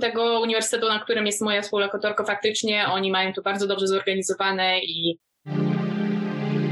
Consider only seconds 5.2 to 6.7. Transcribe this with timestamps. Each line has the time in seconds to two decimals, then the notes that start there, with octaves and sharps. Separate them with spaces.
5.45 D3 F3 G#3 G4
5.90 G4
6.35 G#3 G#4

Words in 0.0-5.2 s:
tego uniwersytetu, na którym jest moja współlokatorka, faktycznie oni mają to bardzo dobrze zorganizowane i